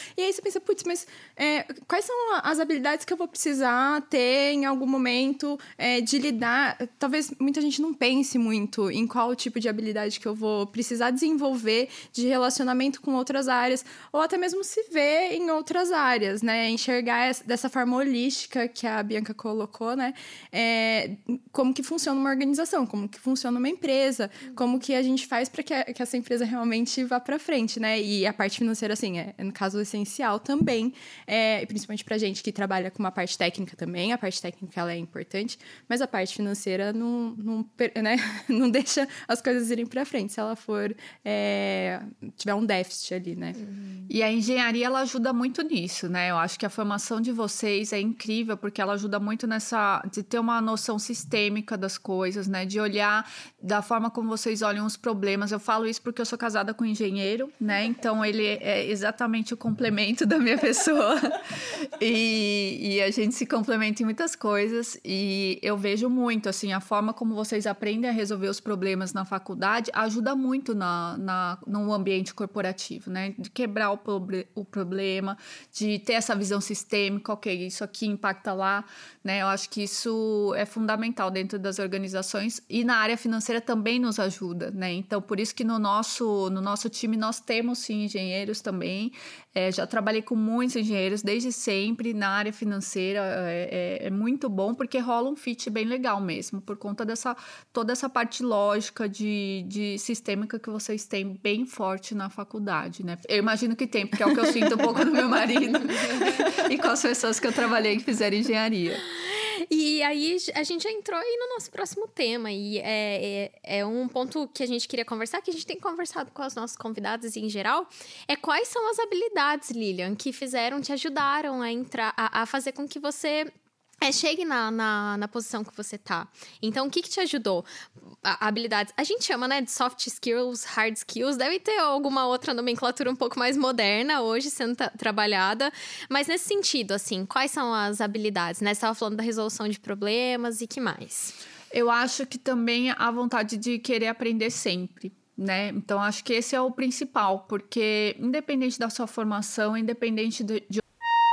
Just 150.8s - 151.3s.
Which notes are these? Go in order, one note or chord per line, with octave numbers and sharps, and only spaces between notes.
A#5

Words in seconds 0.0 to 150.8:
E aí você pensa, putz, mas é, quais são as habilidades que eu vou precisar ter em algum momento é, de lidar? Talvez muita gente não pense muito em qual tipo de habilidade que eu vou precisar desenvolver de relacionamento com outras áreas, ou até mesmo se ver em outras áreas, né? Enxergar essa- dessa forma holística que a Bianca colocou, né? É, como que funciona uma organização, como que funciona uma empresa, como que a gente faz para que, que essa empresa realmente vá para frente, né? E a parte financeira, assim, é, no caso, essencial também, é, e principalmente pra gente que trabalha com uma parte técnica também, a parte técnica ela é importante, mas a parte financeira não, não, né? não deixa as coisas irem para frente se ela for é, tiver um déficit ali, né? E a engenharia ela ajuda muito nisso, né? Eu acho que a formação de vocês é incrível porque ela ajuda muito nessa de ter uma noção sistêmica das coisas, né? De olhar da forma como vocês olham os problemas. Eu falo isso porque eu sou casada com um engenheiro, né? Então ele é exatamente o complemento da minha pessoa. e, e a gente se complementa em muitas coisas e eu vejo muito assim a forma como vocês aprendem a resolver os problemas na faculdade ajuda muito na, na no ambiente corporativo, né? De quebrar o, proble- o problema, de ter essa visão sistêmica, ok, isso aqui impacta lá, né? Eu acho que isso é fundamental dentro das organizações e na área financeira também nos ajuda, né? Então por isso que no nosso no nosso time nós temos sim engenheiros também. É, já trabalhei com muitos engenheiros desde sempre na área financeira. É, é- é muito bom porque rola um fit bem legal mesmo, por conta dessa toda essa parte lógica de, de sistêmica que vocês têm bem forte na faculdade, né? Eu imagino que tem, porque é o que eu sinto um pouco no meu marido e com as pessoas que eu trabalhei que fizeram engenharia. E aí a gente entrou aí no nosso próximo tema. E é, é, é um ponto que a gente queria conversar, que a gente tem conversado com os nossos convidados em geral. É quais são as habilidades, Lilian, que fizeram, te ajudaram a entrar, a, a fazer com que você. É, chegue na, na, na posição que você tá. Então, o que, que te ajudou? A- habilidades. A gente chama, né, de soft skills, hard skills. Deve ter alguma outra nomenclatura um pouco mais moderna hoje sendo tra- trabalhada. Mas nesse sentido, assim, quais são as habilidades? Né? Você estava falando da resolução de problemas e que mais? Eu acho que também a vontade de querer aprender sempre. Né? Então, acho que esse é o principal, porque independente da sua formação, independente de, de